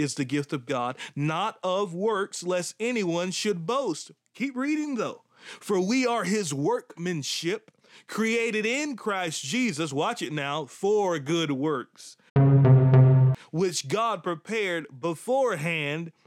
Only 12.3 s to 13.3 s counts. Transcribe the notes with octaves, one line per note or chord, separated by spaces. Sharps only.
C#3
C3
C3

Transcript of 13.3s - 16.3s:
which God prepared beforehand